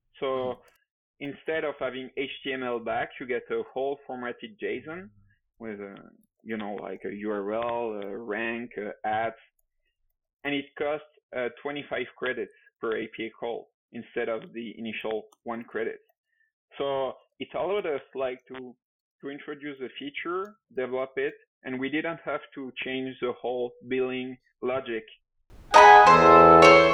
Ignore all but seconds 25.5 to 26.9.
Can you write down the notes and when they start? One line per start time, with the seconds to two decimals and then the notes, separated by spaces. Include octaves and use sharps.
25.74 G#4 D#5 F#5 G#5 A#5 B5
26.07 E2 A4 C5
26.62 C5 C#5